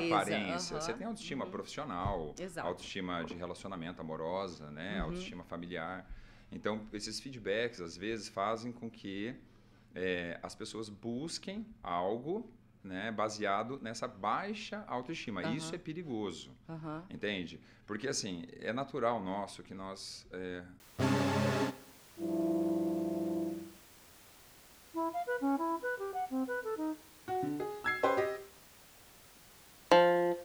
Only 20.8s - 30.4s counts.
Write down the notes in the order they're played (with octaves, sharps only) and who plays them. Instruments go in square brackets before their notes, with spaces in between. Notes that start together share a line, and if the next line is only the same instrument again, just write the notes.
[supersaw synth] G2 C3 G#3 C#4 A5
[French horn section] G2 F3 E4
[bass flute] E4
F5
B4
C#4
E4
B4
G4
F#5
C4
B4
A4
D#4
[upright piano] F#4
D3
G#4
E6 G#6 C7
C#4 G4 B4 C5 G5 C6
G4 D#5
[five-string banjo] F3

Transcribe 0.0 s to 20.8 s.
de aparência. Uhum. Você tem autoestima uhum. profissional, Exato. autoestima de relacionamento amorosa, né? Uhum. autoestima familiar. Então, esses feedbacks, às vezes, fazem com que é, as pessoas busquem algo né, baseado nessa baixa autoestima. Uhum. Isso é perigoso, Uhum. entende? Porque, assim, é natural nosso que nós, é,